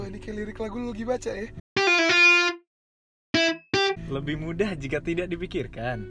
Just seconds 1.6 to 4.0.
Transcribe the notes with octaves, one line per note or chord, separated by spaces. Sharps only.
G4
F4
E4
F4
E4
G4